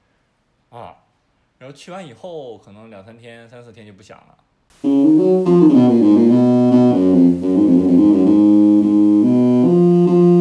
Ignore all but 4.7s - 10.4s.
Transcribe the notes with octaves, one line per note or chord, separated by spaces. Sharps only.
C#3
D#3
F#3
F3
D#3
C#3
B2
A#2
G#2
A#2
B2
B2
F#2
F2
F#2
G#2
F2
F#2
F2
G#2
F#2
G#2
G#2
B2
F3
F3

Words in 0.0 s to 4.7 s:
啊。然后去完以后，可能两三天、三四天就不想了。